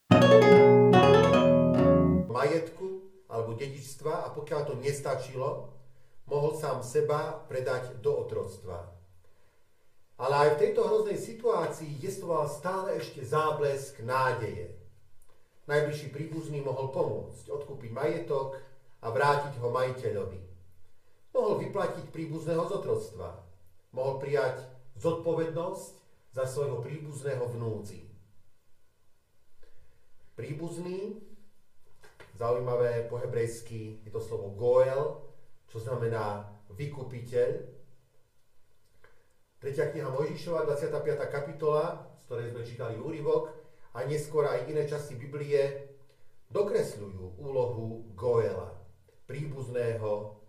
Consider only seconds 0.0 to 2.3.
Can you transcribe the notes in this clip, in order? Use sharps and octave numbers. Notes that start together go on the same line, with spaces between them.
B2 F#3 D#5
C#5
A4
G#4
B2 F#3
E2 B2 F#3 F#4
G#4
A4
C#5
E2 B2 F#3 D#5
E2 C#3 F#3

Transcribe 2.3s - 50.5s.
majetku alebo dedičstva a pokiaľ to nestačilo, mohol sám seba predať do otroctva. Ale aj v tejto hroznej situácii jestoval stále ešte záblesk nádeje. Najbližší príbuzný mohol pomôcť, odkúpiť majetok a vrátiť ho majiteľovi. Mohol vyplatiť príbuzného z otroctva. Mohol prijať zodpovednosť za svojho príbuzného vnúci. Príbuzný, zaujímavé po hebrejsky je to slovo goel, čo znamená vykupiteľ. Tretia kniha Mojžišova, 25. kapitola, z ktorej sme čítali úryvok, a neskôr aj iné časti Biblie dokresľujú úlohu Goela, príbuzného